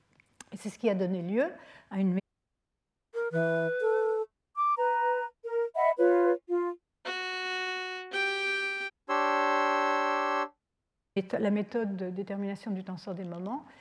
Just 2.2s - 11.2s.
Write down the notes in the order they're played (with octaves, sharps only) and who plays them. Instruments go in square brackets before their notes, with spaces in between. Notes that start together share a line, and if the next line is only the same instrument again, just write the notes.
[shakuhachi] A#4
[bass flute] E3 [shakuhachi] B4
[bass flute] A4
[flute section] D6
B4 A#5
A#4
D#5 E5 F#5 B5
F4 B4 C#5
F4
[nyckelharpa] F#4
G4 G5
[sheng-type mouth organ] D4 G4 C#5 C6 E6